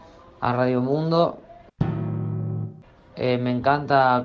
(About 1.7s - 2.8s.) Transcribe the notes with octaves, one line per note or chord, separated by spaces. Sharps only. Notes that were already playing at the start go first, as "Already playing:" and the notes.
A2 D#3 F#3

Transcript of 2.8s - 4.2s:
Eh, me encanta